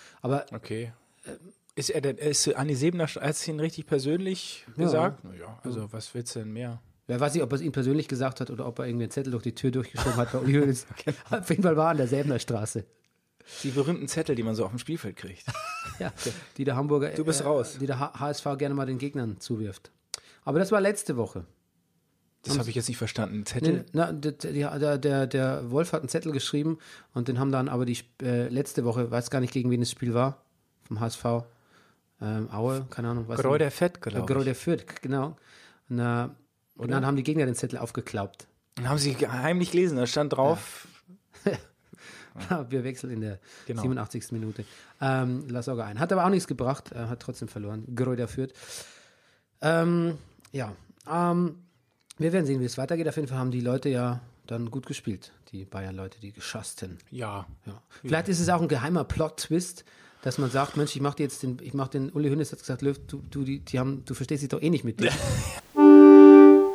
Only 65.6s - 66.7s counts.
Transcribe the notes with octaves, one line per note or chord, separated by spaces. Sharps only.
D4 G4